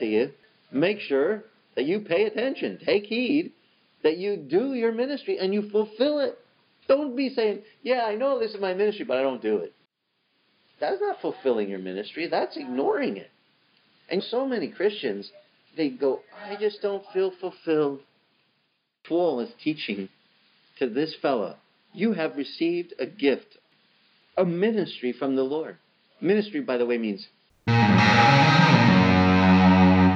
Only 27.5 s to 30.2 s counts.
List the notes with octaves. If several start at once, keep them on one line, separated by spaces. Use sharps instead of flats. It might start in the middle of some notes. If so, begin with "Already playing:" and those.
A#2
G#2
F#2
G#2
A#2
C#3
D#3
F3
A#2
F#2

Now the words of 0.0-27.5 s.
to you. Make sure that you pay attention, take heed, that you do your ministry and you fulfill it. Don't be saying, yeah, I know this is my ministry, but I don't do it. That's not fulfilling your ministry, that's ignoring it. And so many Christians, they go, I just don't feel fulfilled. Paul is teaching to this fellow, you have received a gift, a ministry from the Lord. Ministry, by the way, means